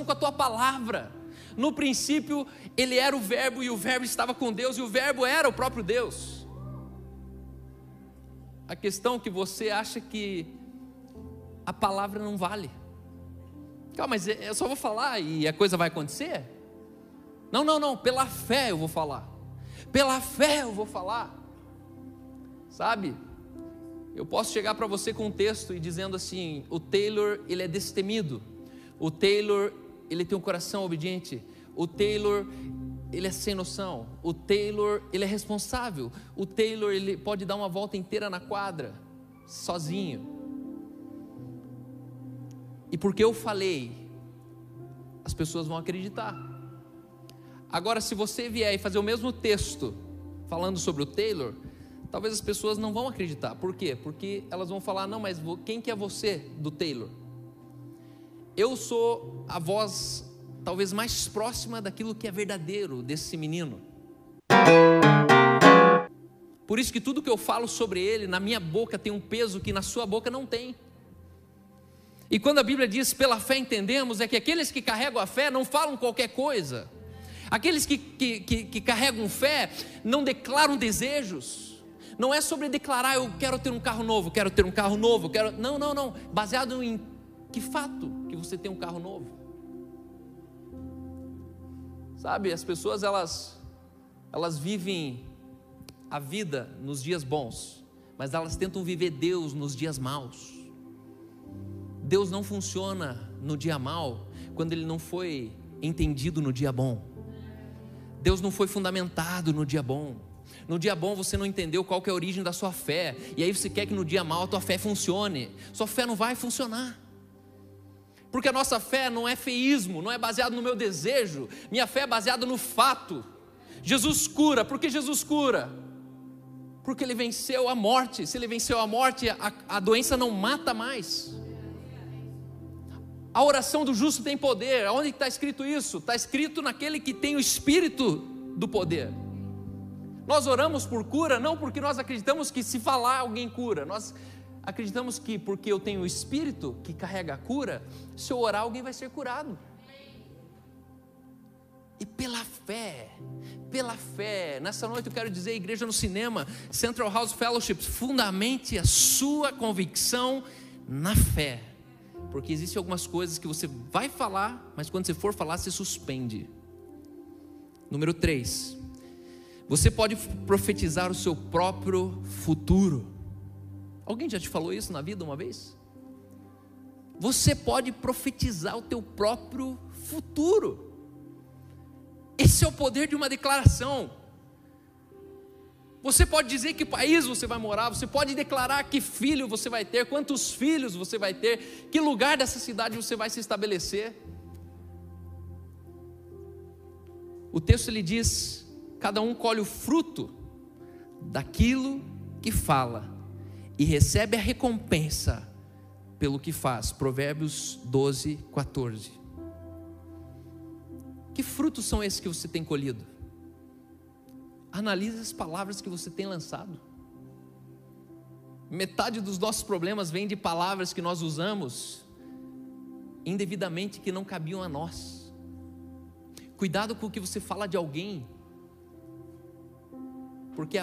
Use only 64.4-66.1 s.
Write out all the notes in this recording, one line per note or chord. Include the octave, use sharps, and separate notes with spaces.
F#3 G3 A#3 B3
E3 E4 B4
D3 G#3
C3 A#3 G4
F3 F#3 G#3 C#4 B4 D5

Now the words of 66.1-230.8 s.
Por isso que tudo que eu falo sobre ele, na minha boca tem um peso que na sua boca não tem. E quando a Bíblia diz pela fé entendemos, é que aqueles que carregam a fé não falam qualquer coisa. Aqueles que, que, que, que carregam fé não declaram desejos. Não é sobre declarar eu quero ter um carro novo, quero ter um carro novo, quero. Não, não, não. Baseado em que fato que você tem um carro novo. Sabe, as pessoas elas elas vivem a vida nos dias bons, mas elas tentam viver Deus nos dias maus. Deus não funciona no dia mal quando ele não foi entendido no dia bom. Deus não foi fundamentado no dia bom. No dia bom você não entendeu qual é a origem da sua fé, e aí você quer que no dia mal a tua fé funcione. Sua fé não vai funcionar. Porque a nossa fé não é feísmo, não é baseado no meu desejo, minha fé é baseada no fato. Jesus cura, por que Jesus cura? Porque ele venceu a morte. Se ele venceu a morte, a, a doença não mata mais. A oração do justo tem poder. Onde está escrito isso? Está escrito naquele que tem o espírito do poder. Nós oramos por cura não porque nós acreditamos que se falar alguém cura. Nós acreditamos que porque eu tenho o espírito que carrega a cura, se eu orar alguém vai ser curado. E pela fé, pela fé, nessa noite eu quero dizer, igreja no cinema, Central House Fellowship, fundamente a sua convicção na fé. Porque existem algumas coisas que você vai falar, mas quando você for falar, você suspende. Número 3. Você pode profetizar o seu próprio futuro. Alguém já te falou isso na vida uma vez? Você pode profetizar o teu próprio futuro. Esse é o poder de uma declaração. Você pode dizer que país você vai morar, você pode declarar que filho você vai ter, quantos filhos você vai ter, que lugar dessa cidade você vai se estabelecer. O texto lhe diz: cada um colhe o fruto daquilo que fala e recebe a recompensa pelo que faz. Provérbios 12, 14. Que frutos são esses que você tem colhido? Analise as palavras que você tem lançado. Metade dos nossos problemas vem de palavras que nós usamos indevidamente que não cabiam a nós. Cuidado com o que você fala de alguém, porque a